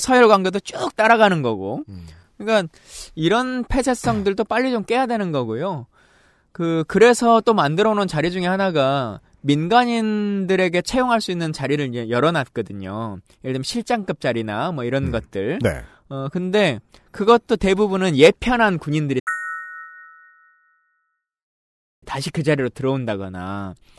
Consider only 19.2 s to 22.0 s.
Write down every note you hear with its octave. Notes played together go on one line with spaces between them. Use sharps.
E6 F#6 A#6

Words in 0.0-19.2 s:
서열 관계도 쭉 따라가는 거고. 음. 그러니까 이런 폐쇄성들도 빨리 좀 깨야 되는 거고요. 그 그래서 또 만들어 놓은 자리 중에 하나가 민간인들에게 채용할 수 있는 자리를 열어놨거든요. 예를 들면 실장급 자리나 뭐 이런 것들. 네. 어 근데 그것도 대부분은 예편한 군인들이